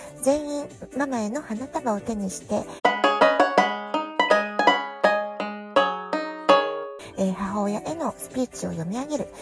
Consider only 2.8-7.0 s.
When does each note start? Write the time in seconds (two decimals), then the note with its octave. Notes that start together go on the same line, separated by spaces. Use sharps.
2.85 G#3 F#5 B5
3.04 G#4 C#5
3.21 C#4 B4 D#5
3.40 C#5 F#5
3.58 G#3 F#5 B5
3.94 D#4
4.19 B5
4.30 G#3 D#5 G#5
4.59 G#5
4.67 C#4 F#5 B5
5.04 G#3 D#5 G#5
5.40 G#3
5.76 F#3 G#4 C#5
6.13 D#4
6.49 D#3 G#4 C#5